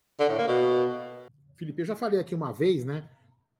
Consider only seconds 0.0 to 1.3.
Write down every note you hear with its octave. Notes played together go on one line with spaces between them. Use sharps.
D3
A2
A#3
B2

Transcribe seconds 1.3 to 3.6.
Felipe, eu já falei aqui uma vez, né?